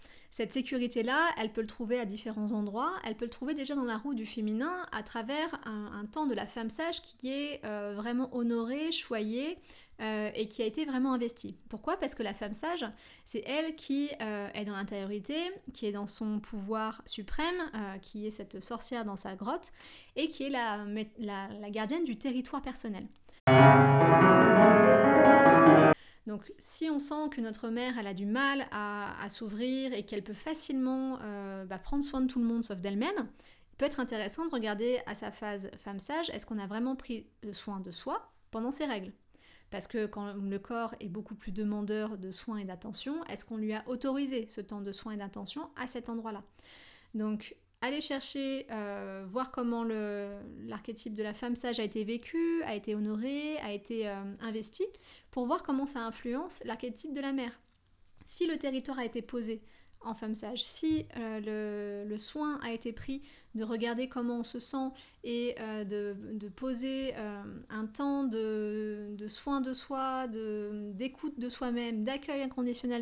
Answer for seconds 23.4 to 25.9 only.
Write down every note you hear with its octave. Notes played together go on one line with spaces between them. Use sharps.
C3
C#3
E3
E3
F#3
A3
G#3
A3
C4
C#4
D#4
C#4
E3
D#3
D#3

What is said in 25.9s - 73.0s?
Donc si on sent que notre mère, elle a du mal à, s'ouvrir et qu'elle peut facilement euh, bah, prendre soin de tout le monde sauf d'elle-même, il peut être intéressant de regarder à sa phase femme sage, est-ce qu'on a vraiment pris le soin de soi pendant ses règles? Parce que quand le corps est beaucoup plus demandeur de soins et d'attention, est-ce qu'on lui a autorisé ce temps de soins et d'attention à cet endroit-là? Aller chercher, euh, voir comment l'archétype de la femme sage a été vécu, a été honoré, a été euh, investi, pour voir comment ça influence l'archétype de la mère. Si le territoire a été posé en femme sage, si euh, le, soin a été pris de regarder comment on se sent et de, poser un temps de, de, soin de soi, d'écoute de, soi-même, d'accueil inconditionnel